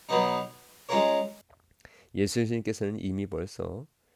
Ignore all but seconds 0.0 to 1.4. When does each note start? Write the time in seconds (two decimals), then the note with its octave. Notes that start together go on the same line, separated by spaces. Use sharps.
0.09 B2 F#3 B3 D#4
0.89 G#3 C#4 F4 A#4 C#5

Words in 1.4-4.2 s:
예수님께서는 이미 벌써